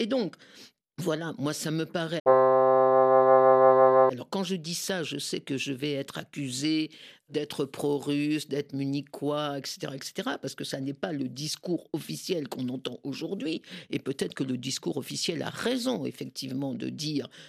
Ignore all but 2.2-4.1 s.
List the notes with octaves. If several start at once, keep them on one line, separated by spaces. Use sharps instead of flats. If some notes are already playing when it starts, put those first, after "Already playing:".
C3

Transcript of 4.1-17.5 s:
Alors quand je dis ça, je sais que je vais être accusé d'être pro-russe, d'être munichois, etc., etc., parce que ça n'est pas le discours officiel qu'on entend aujourd'hui. Et peut-être que le discours officiel a raison, effectivement, de dire